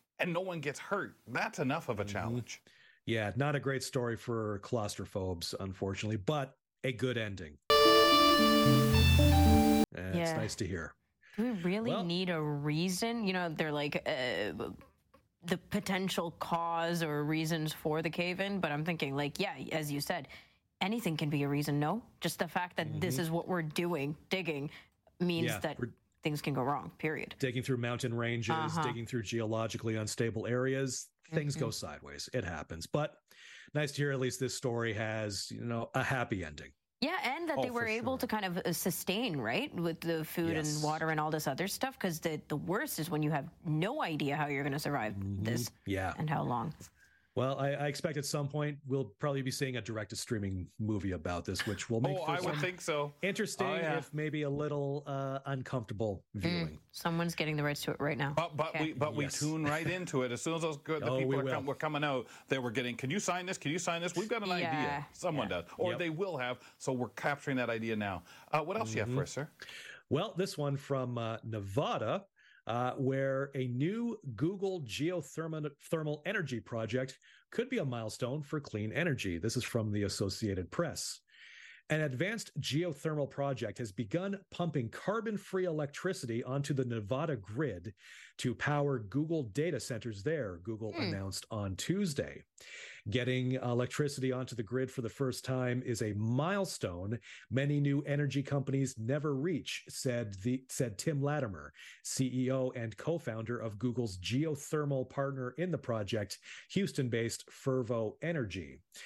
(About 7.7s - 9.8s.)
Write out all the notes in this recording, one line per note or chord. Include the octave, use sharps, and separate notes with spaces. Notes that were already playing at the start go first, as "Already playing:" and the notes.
Already playing: A4 D5
E4
D4
A3
C3
E2 A5
D4
G5
A3